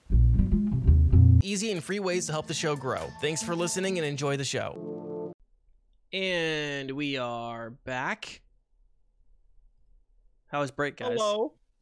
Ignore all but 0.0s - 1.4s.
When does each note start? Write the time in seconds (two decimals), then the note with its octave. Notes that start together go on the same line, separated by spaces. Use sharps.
0.10 A#1 D#2
0.35 G1 G3
0.51 G#3 F4
0.72 C3
0.84 D#2 C3
1.12 F2 A#2